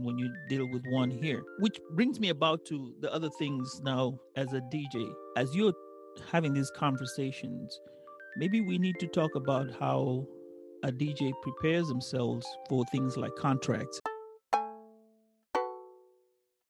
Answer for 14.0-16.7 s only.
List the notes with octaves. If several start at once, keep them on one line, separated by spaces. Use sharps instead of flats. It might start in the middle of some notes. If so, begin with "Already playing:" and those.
A4
A3 G#5
F#4 A4 B4